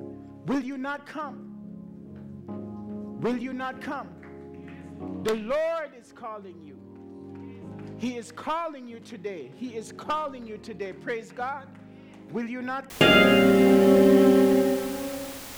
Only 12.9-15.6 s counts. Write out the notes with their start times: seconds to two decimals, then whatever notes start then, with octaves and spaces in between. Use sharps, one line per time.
13.01 A#1 G3 C4 C#4 G#4 D#5 F5